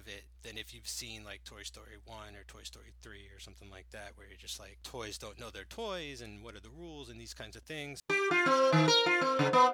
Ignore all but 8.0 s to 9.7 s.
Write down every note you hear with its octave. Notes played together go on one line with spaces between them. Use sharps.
G4
F4
C4
D#3
A#4
F4
C4
C#3
B3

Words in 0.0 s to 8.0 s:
of it than if you've seen like Toy Story 1 or Toy Story 3 or something like that where you're just like toys don't know their toys and what are the rules and these kinds of things.